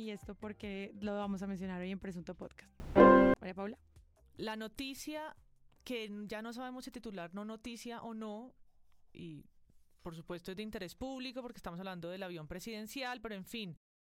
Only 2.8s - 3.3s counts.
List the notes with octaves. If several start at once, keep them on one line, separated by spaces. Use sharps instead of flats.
G3 C4 F4 C5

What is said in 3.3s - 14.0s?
María Paula. La noticia que ya no sabemos si titular no noticia o no, y por supuesto es de interés público porque estamos hablando del avión presidencial, pero en fin,